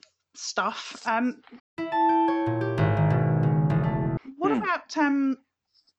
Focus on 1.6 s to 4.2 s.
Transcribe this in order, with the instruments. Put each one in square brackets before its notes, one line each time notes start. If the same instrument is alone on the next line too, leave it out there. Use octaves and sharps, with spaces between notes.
[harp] E4
A5
G5
C#5
A#2
G4
G#1
D#3
B2
C#3
E1
A3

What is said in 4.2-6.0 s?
what Hmm. about um,